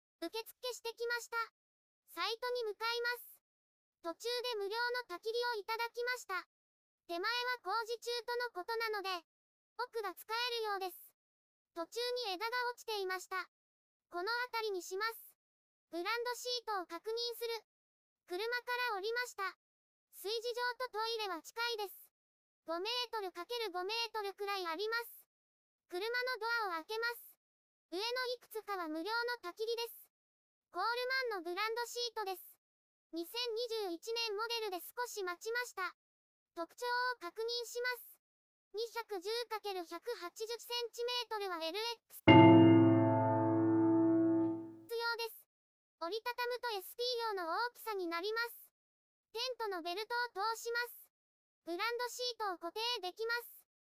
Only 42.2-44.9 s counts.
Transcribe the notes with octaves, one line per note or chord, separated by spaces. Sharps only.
A2 C3 F3 A5 C7 F7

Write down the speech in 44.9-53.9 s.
す。折りたたむと SP 用の大きさになります。テントのベルトを通します。ブランドシートを固定できます。